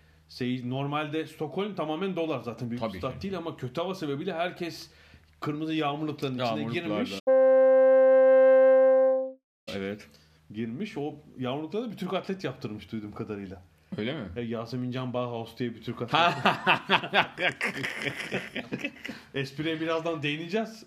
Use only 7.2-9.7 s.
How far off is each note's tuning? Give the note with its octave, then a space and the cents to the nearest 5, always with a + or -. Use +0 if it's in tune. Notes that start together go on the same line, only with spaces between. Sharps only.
C4 +5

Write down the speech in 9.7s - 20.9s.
evet. Girmiş. O yağmurluklarda bir Türk atlet yaptırmış duyduğum kadarıyla. Öyle mi? E, Yasemin Can Bauhaus diye bir Türk atlet. Espriye birazdan değineceğiz.